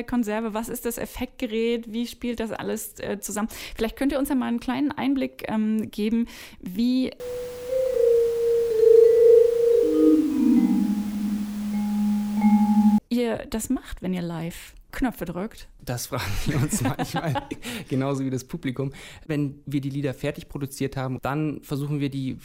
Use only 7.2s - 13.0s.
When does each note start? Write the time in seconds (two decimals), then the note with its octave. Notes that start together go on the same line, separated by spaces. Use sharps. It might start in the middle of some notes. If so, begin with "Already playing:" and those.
Already playing: B4
7.69 C5
7.86 B4
7.94 A#4
8.70 A4
8.79 A#4
8.96 A#4
9.04 B4
9.29 B4
9.38 A#4
9.72 G#4
9.83 D#4
9.94 D#4
10.05 D4
10.14 C#4
10.22 C4
10.31 B3
10.39 A#3
10.47 B3
10.56 G3
10.65 G#3
11.07 G#3
11.74 G#3
12.37 A3
12.41 G#3